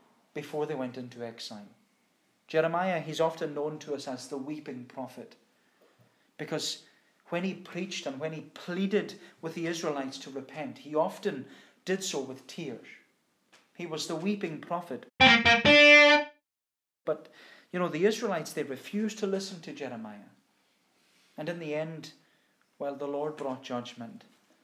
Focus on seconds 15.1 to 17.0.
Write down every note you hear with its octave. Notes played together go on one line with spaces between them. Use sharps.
C4
A#3
A#3
D4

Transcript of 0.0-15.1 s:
before they went into exile. Jeremiah, he's often known to us as the weeping prophet. Because when he preached and when he pleaded with the Israelites to repent, he often did so with tears. He was the weeping prophet.